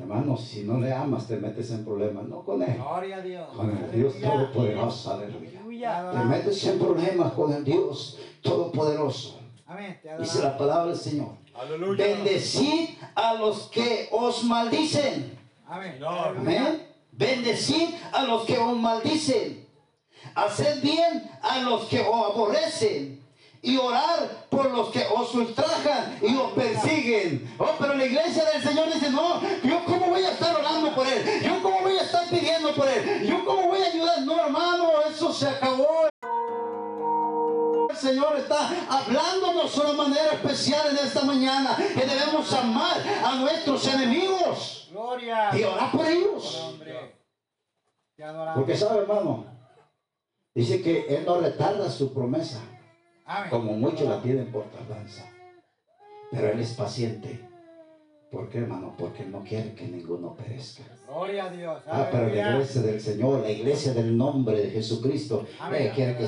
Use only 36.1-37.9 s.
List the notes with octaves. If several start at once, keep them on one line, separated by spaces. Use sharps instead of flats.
A#3 B4
G#2
G#2
D#3
A#3
G#2
B2 A#4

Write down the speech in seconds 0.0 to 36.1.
Hermano, si no le amas, te metes en problemas. No con él, Gloria a Dios. con el Dios Aleluya. Todopoderoso. Aleluya. Te metes en problemas con el Dios Todopoderoso. Amén. Te Dice la palabra del Señor. Aleluya. Bendecid a los que os maldicen. Amén. Amén. Bendecid a los que os maldicen. Haced bien a los que os aborrecen. Y orar por los que os ultrajan y os persiguen. Oh, pero la iglesia del Señor dice, no, yo cómo voy a estar orando por él. Yo cómo voy a estar pidiendo por él. Yo cómo voy a ayudar. No, hermano, eso se acabó.